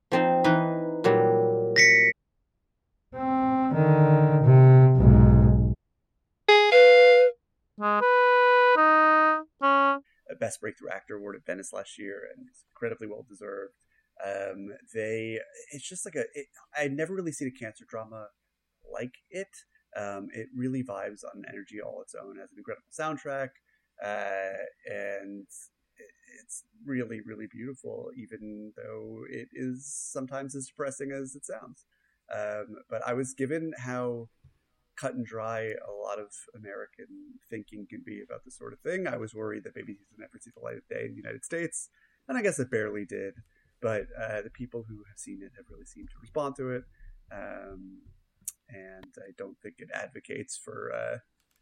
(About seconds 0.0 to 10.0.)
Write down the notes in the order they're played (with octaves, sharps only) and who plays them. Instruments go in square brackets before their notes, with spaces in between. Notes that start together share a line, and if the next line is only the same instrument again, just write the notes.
[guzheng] F3 C4 D#4
E3 D#4 B4
A#2 F#3 G3
[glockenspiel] A#6 B6 C#7
[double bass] C4
D3 D#3
C3
B1 G#2
[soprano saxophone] G#4
[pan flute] B4 [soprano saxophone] F5
[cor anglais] G#3
B4
D#4
C#4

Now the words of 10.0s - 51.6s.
a Best Breakthrough Actor award at Venice last year, and it's incredibly well deserved. Um, they, it's just like a. It, I'd never really seen a cancer drama like it. Um, it really vibes on energy all its own. It has an incredible soundtrack, uh, and it's really, really beautiful, even though it is sometimes as depressing as it sounds. Um, but I was given how cut and dry a lot of American thinking can be about this sort of thing. I was worried that Baby Teeth would never see the light of day in the United States, and I guess it barely did. But uh, the people who have seen it have really seemed to respond to it, um, and I don't think it advocates for uh,